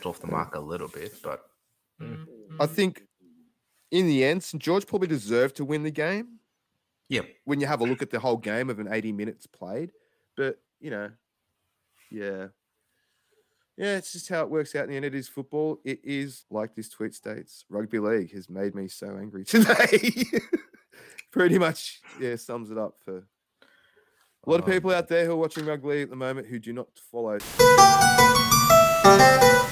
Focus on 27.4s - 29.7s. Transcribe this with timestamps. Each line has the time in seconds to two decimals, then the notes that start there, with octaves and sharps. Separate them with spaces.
27.59 B4
27.78 G4
28.01 F#5
28.18 B4
28.35 C#6
28.52 D6
28.70 E5
29.04 G3
29.19 C4
29.41 B4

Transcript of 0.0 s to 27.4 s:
off the mark a little bit, but mm. Mm. I think in the end, St George probably deserved to win the game. Yeah, when you have a look at the whole game of an 80 minutes played. But, you know, yeah. Yeah, it's just how it works out in the end. It is football. It is, like this tweet states, rugby league has made me so angry today. Pretty much, yeah, sums it up for a lot of people out there who are watching rugby league at the moment who do not follow